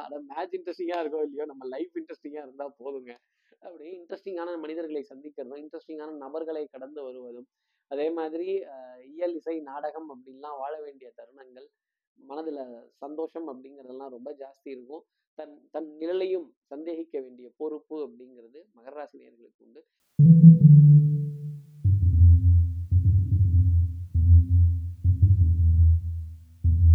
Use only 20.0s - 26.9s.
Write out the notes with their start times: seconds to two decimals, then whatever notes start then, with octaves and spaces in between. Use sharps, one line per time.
20.19 D3
20.25 E3
20.43 E3
20.61 D3
21.85 G2
22.02 F2
22.13 E2
22.20 F2
22.92 F2
23.05 G2
23.18 F2
23.31 G2
23.45 F2
24.15 E2
24.25 F2
25.04 F2
25.22 G2
25.41 E2
26.64 E2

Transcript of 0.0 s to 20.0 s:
அதாவது மேட்ச் இன்ட்ரெஸ்டிங்கா இருக்கோ இல்லையோ? நம்ம லைஃப் இன்ட்ரெஸ்டிங்கா இருந்தா போதுங்க. அப்படியே இன்ட்ரெஸ்டிங்கான மனிதர்களை சந்திக்கிறதும் இன்ட்ரெஸ்டிங்கான நபர்களை கடந்து வருவதும் அதே மாதிரி இயல் இசை நாடகம் அப்படின்லாம் வாழ வேண்டிய தருணங்கள் மனதில் சந்தோஷம் அப்படிங்கிறதெல்லாம் ரொம்ப ஜாஸ்தி இருக்கும். தன் தன் நிழலையும் சந்தேகிக்க வேண்டிய பொறுப்பு அப்படிங்கிறது மகராசினியர்களுக்கு உண்டு.